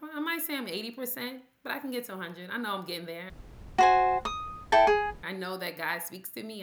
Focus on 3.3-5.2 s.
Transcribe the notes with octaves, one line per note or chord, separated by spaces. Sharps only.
F#4 C5 G#5
D#6
E4 A4 G5 A5
G#4